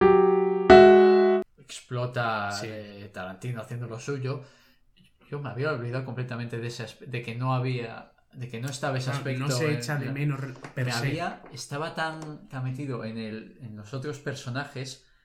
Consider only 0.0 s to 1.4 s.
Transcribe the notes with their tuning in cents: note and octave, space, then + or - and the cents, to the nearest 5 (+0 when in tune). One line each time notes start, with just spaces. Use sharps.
F#3 +0 G4 +0
G#3 +0 F#4 +5 E5 +0